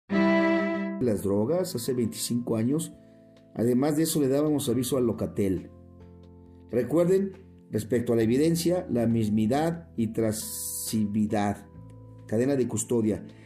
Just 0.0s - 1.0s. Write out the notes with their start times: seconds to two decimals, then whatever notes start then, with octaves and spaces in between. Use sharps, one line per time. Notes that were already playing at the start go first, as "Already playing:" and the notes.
0.10 G3 E4 E5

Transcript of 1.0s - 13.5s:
a las Drogas, hace 25 años, además de eso le dábamos aviso al locatel. Recuerden, respecto a la evidencia, la mismidad y trasividad cadena de custodia.